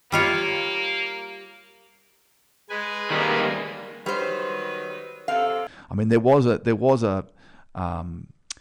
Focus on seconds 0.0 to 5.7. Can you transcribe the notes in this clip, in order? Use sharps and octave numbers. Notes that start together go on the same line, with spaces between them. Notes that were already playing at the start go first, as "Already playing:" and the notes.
G3 A#3 F4 C#5
G#3 B4 G#5
D#3 G3 A#3
D#3 F#3 G3 B4 C5
C3 C4 A4 F5